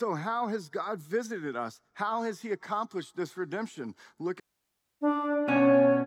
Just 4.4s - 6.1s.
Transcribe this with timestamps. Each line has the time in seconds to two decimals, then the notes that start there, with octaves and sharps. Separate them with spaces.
5.02 D4
5.48 B2 C#4 C#5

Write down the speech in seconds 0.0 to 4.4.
so, how has God visited us? How has He accomplished this redemption? Look